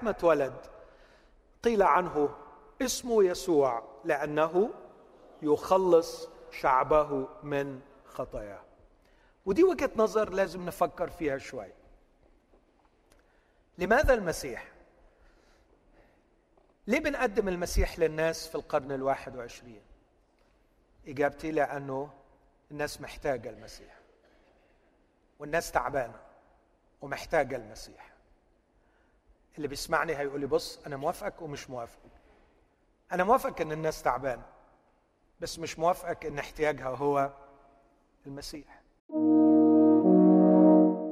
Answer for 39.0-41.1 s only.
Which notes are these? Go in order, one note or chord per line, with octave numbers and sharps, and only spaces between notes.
A#2 A#3 D#4
F#3 A#3 D#4